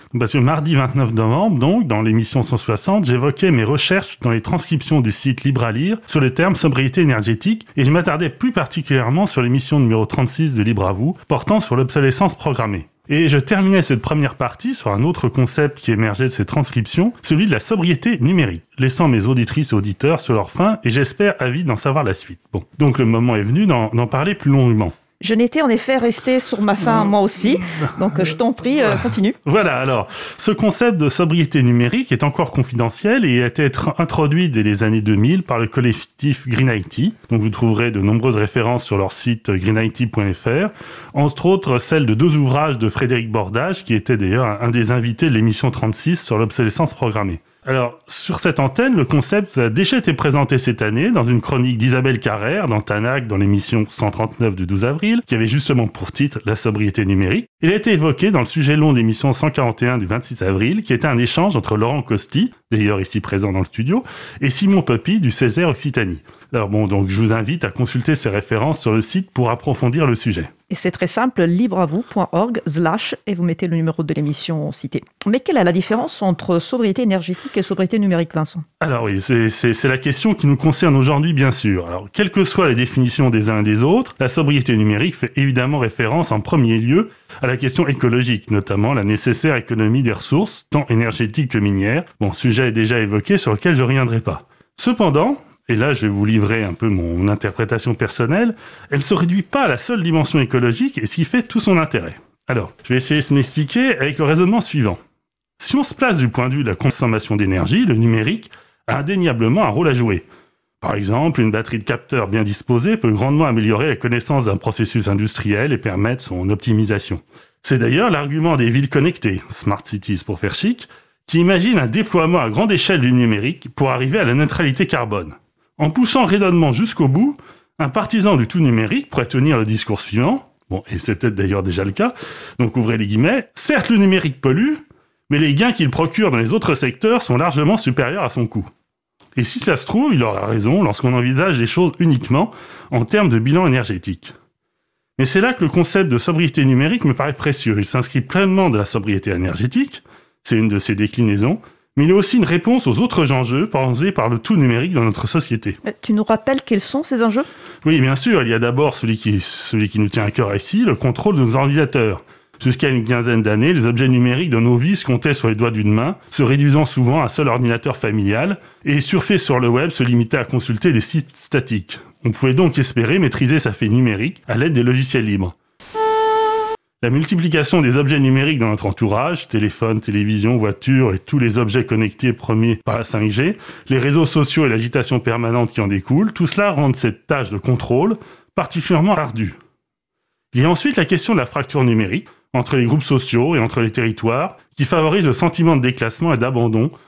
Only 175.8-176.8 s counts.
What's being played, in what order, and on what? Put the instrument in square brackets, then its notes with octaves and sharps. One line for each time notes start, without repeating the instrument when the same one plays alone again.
[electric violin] A4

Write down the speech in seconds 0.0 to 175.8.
Parce que mardi 29 novembre, donc, dans l'émission 160, j'évoquais mes recherches dans les transcriptions du site Libre à lire sur le terme sobriété énergétique, et je m'attardais plus particulièrement sur l'émission numéro 36 de Libre à vous, portant sur l'obsolescence programmée. Et je terminais cette première partie sur un autre concept qui émergeait de ces transcriptions, celui de la sobriété numérique, laissant mes auditrices et auditeurs sur leur faim et j'espère avides d'en savoir la suite. Bon, donc le moment est venu d'en parler plus longuement. Je n'étais en effet resté sur ma faim moi aussi, donc je t'en prie, euh, continue. Voilà, alors, ce concept de sobriété numérique est encore confidentiel et a été introduit dès les années 2000 par le collectif Green IT. Donc vous trouverez de nombreuses références sur leur site greenIT.fr, entre autres celle de deux ouvrages de Frédéric Bordage, qui était d'ailleurs un des invités de l'émission 36 sur l'obsolescence programmée. Alors, sur cette antenne, le concept a déjà été présenté cette année dans une chronique d'Isabelle Carrère dans Tanac dans l'émission 139 du 12 avril, qui avait justement pour titre La sobriété numérique. Il a été évoqué dans le sujet long de l'émission 141 du 26 avril, qui était un échange entre Laurent Costi, d'ailleurs ici présent dans le studio, et Simon Poppy du Césaire Occitanie. Alors bon, donc je vous invite à consulter ces références sur le site pour approfondir le sujet. Et c'est très simple, libreavou.org slash et vous mettez le numéro de l'émission cité. Mais quelle est la différence entre sobriété énergétique et sobriété numérique, Vincent? Alors oui, c'est la question qui nous concerne aujourd'hui, bien sûr. Alors, quelles que soient les définitions des uns et des autres, la sobriété numérique fait évidemment référence en premier lieu à la question écologique, notamment la nécessaire économie des ressources, tant énergétiques que minières. Bon, sujet est déjà évoqué sur lequel je ne reviendrai pas. Cependant, et là je vais vous livrer un peu mon interprétation personnelle, elle ne se réduit pas à la seule dimension écologique et ce qui fait tout son intérêt. Alors, je vais essayer de m'expliquer avec le raisonnement suivant. Si on se place du point de vue de la consommation d'énergie, le numérique a indéniablement un rôle à jouer. Par exemple, une batterie de capteurs bien disposée peut grandement améliorer la connaissance d'un processus industriel et permettre son optimisation. C'est d'ailleurs l'argument des villes connectées, Smart Cities pour faire chic, qui imaginent un déploiement à grande échelle du numérique pour arriver à la neutralité carbone. En poussant le raisonnement jusqu'au bout, un partisan du tout numérique pourrait tenir le discours suivant, bon, et c'est peut-être d'ailleurs déjà le cas, donc ouvrez les guillemets, certes le numérique pollue, mais les gains qu'il procure dans les autres secteurs sont largement supérieurs à son coût. Et si ça se trouve, il aura raison lorsqu'on envisage les choses uniquement en termes de bilan énergétique. Mais c'est là que le concept de sobriété numérique me paraît précieux. Il s'inscrit pleinement de la sobriété énergétique, c'est une de ses déclinaisons, mais il est aussi une réponse aux autres enjeux posés par le tout numérique dans notre société. Tu nous rappelles quels sont ces enjeux? Oui, bien sûr. Il y a d'abord celui qui, celui qui nous tient à cœur ici, le contrôle de nos ordinateurs. Jusqu'à une quinzaine d'années, les objets numériques de nos vies se comptaient sur les doigts d'une main, se réduisant souvent à un seul ordinateur familial, et surfer sur le web se limitait à consulter des sites statiques. On pouvait donc espérer maîtriser sa fée numérique à l'aide des logiciels libres.